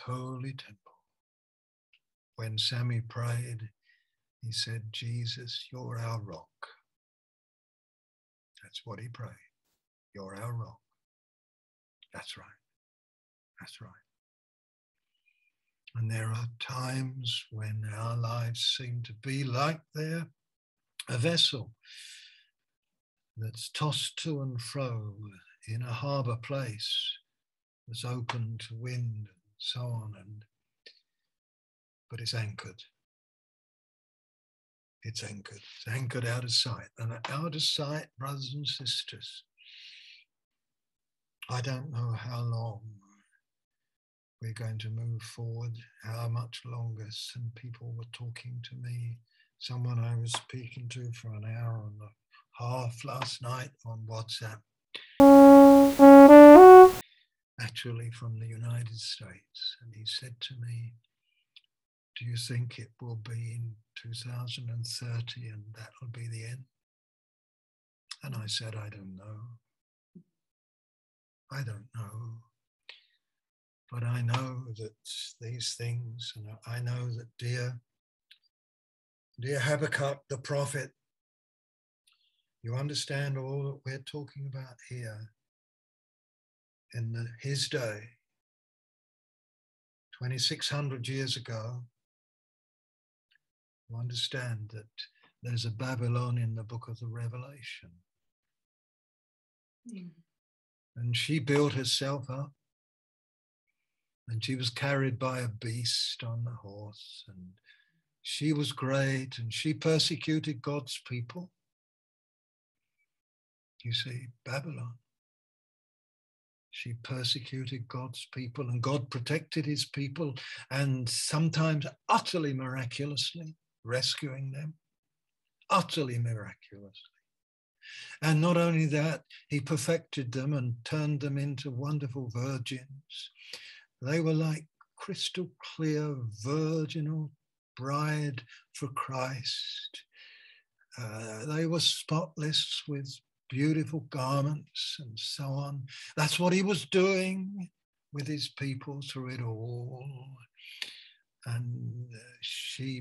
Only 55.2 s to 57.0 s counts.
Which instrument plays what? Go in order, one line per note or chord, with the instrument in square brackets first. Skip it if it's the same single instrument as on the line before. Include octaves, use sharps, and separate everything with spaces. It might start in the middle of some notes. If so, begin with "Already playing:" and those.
Already playing: [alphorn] C#4
C#4
D4
F#4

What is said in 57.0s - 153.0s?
actually from the United States. And he said to me, Do you think it will be in 2030 and that'll be the end? And I said, I don't know. I don't know. But I know that these things, and I know that dear, dear Habakkuk the prophet, you understand all that we're talking about here in the, his day, 2600 years ago. You understand that there's a Babylon in the book of the Revelation. Mm. And she built herself up and she was carried by a beast on the horse, and she was great, and she persecuted God's people. You see, Babylon. She persecuted God's people, and God protected his people, and sometimes utterly miraculously rescuing them. Utterly miraculously. And not only that, he perfected them and turned them into wonderful virgins. They were like crystal clear, virginal bride for Christ. Uh, they were spotless with beautiful garments and so on. That's what he was doing with his people through it all. And uh, she